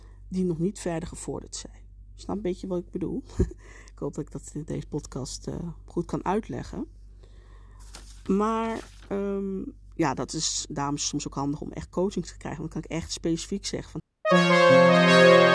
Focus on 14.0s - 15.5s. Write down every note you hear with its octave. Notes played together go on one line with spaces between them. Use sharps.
D#5
F3 C#5
C5
C3 C#5
D#5
C3 C#5